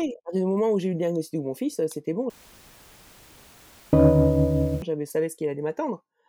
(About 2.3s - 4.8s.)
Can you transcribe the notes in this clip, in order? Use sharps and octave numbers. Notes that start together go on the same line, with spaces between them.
D#2 D3 C#4 D#4 B4 D#5